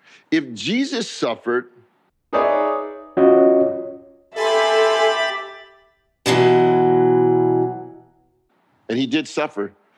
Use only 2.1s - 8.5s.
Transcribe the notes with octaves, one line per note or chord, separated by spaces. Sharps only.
D#4 G#4 B4 C#5 D5 E5
C#4 F4 F#4 C#5 D#5
G4 A4 E5 G#5 B5 C6 A6
B2 D3 E3 F#3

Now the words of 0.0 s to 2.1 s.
If Jesus suffered,